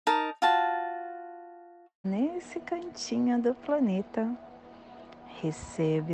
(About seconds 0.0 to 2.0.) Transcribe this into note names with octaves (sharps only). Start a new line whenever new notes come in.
D#4 A#4 A5
F4 F#4 A5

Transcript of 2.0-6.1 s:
nesse cantinho do planeta receba